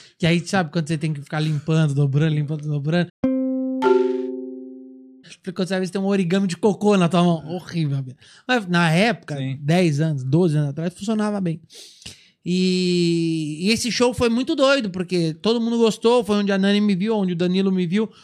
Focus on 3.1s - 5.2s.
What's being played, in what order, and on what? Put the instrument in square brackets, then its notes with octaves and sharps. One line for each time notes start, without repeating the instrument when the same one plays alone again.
[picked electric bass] C4
[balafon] F#4 G4 A5